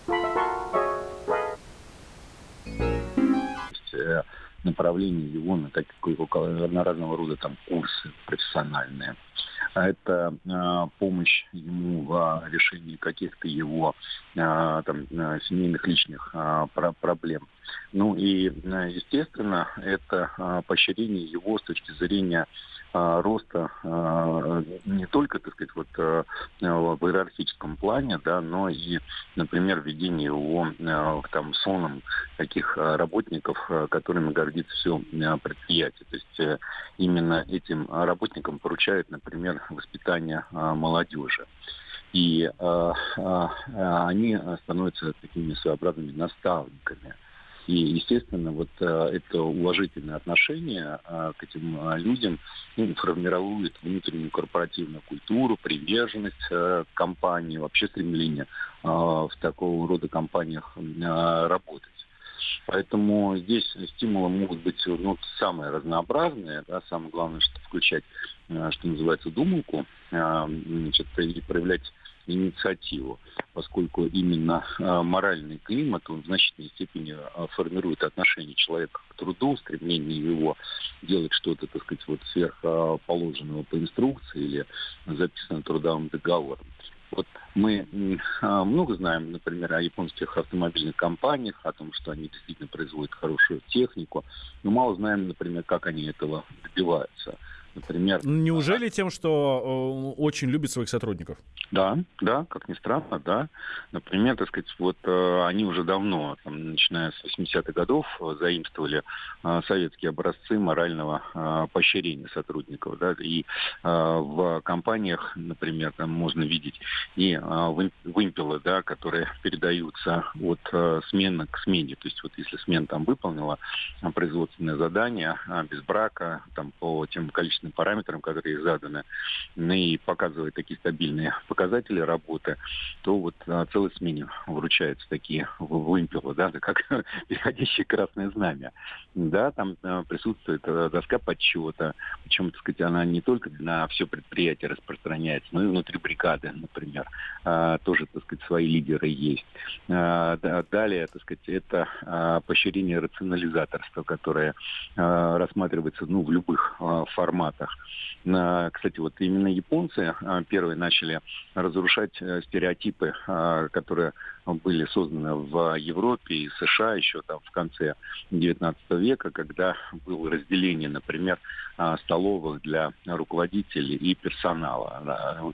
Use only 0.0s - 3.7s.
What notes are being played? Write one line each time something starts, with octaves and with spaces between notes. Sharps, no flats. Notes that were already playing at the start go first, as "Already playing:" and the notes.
F4 A4 B5
E5
F#4 A#4 F#5 A5 C6 C#6
F#4 G#4 C#5 D#5 E5 C#6
G#4 A4 B4 D#5 F5
A1 C#7 D#7
A#1 F#3 G#4 A#4 E6
F#3
G#3 C4 C#4 E4 G4
G5 G#5 G6
G#5 B5 C6 D6 E6 F#6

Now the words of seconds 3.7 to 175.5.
есть э, направление его на, такие, на разного рода там, курсы профессиональные. Это э, помощь ему в решении каких-то его э, там, семейных личных э, проблем. Ну и, естественно, это поощрение его с точки зрения роста не только, так сказать, вот в иерархическом плане, да, но и, например, введение его там соном таких работников, которыми гордится все предприятие. То есть именно этим работникам поручают, например, воспитание молодежи. И э, э, они становятся такими своеобразными наставниками. И, естественно, вот э, это уважительное отношение э, к этим э, людям ну, формирует внутреннюю корпоративную культуру, приверженность к компании, вообще стремление в такого рода компаниях работать. Поэтому здесь стимулы могут быть ну, самые разнообразные. Да, самое главное, что включать, что называется, думалку, значит, и проявлять инициативу, поскольку именно э, моральный климат, он в значительной степени формирует отношение человека к труду, стремление его делать что-то, так сказать, вот сверхположенного по инструкции или записанного трудовым договором. Вот мы а, много знаем, например, о японских автомобильных компаниях, о том, что они действительно производят хорошую технику, но мало знаем, например, как они этого добиваются например. Неужели тем, что э, очень любит своих сотрудников? Да, да, как ни странно, да. Например, так сказать, вот э, они уже давно, там, начиная с 80-х годов, заимствовали э, советские образцы морального поощрения сотрудников, да, и в компаниях, например, там можно видеть и вымпелы, да, которые передаются от смены к смене. То есть вот если смена там выполнила производственное задание без брака, там по тем количествам различным параметрам, которые заданы, ну и показывает такие стабильные показатели работы, то вот а, целой смене вручаются такие вымпелы, да, как переходящее красное знамя. Да, там а, присутствует а, доска подсчета, причем, так сказать, она не только на все предприятие распространяется, но и внутри бригады, например. А, тоже, так сказать, свои лидеры есть. А, далее, так сказать, это поощрение рационализаторства, которое рассматривается ну, в любых а, форматах. Кстати, вот именно японцы а, первые начали разрушать э, стереотипы, а, которые были созданы в Европе и США еще там в конце XIX века, когда было разделение, например, а, столовых для руководителей и персонала.